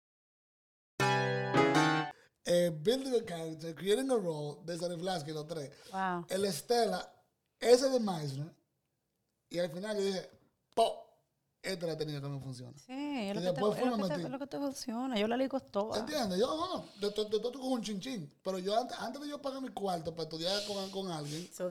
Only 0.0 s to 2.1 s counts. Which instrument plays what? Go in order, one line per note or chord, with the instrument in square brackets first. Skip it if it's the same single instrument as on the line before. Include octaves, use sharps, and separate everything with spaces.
[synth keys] C3 B4 G#5 [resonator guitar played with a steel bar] G3
[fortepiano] C#3 E3 G#4
[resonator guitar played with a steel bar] D#3 [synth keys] F#5 G5 A5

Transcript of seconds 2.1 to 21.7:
eh, Building a Character, Creating a Role, de Sonny Flasky, los tres. Wow. El Estela, ese de Meisner, y al final yo dije, ¡po! Esta es la técnica que me funciona. Sí, es lo, que te, después es fue lo que te- es lo que te funciona. Yo la ligo toda. ¿Entiendes? Yo, no, no, de, todo con un chinchín. Pero yo antes, antes de yo pagar mi cuarto para estudiar con, con alguien, Su